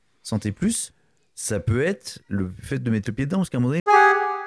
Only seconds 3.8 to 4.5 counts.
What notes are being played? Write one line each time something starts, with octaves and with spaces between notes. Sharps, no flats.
G4 G#4 F#5 G#5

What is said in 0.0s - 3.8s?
santé plus, ça peut être le fait de mettre le pied dedans, parce qu'à un moment donné,